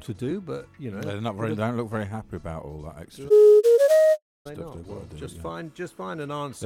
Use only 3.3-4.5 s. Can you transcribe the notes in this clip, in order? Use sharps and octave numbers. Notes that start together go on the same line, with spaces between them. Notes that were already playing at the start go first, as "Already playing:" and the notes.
Already playing: G#4
A#4
C#5
D#5